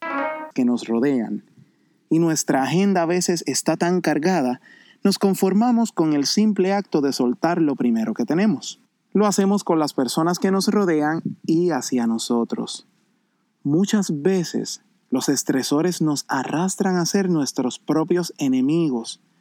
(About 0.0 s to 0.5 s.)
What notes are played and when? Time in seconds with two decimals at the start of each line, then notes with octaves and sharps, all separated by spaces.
0.02 E4
0.10 C#4
0.18 D#4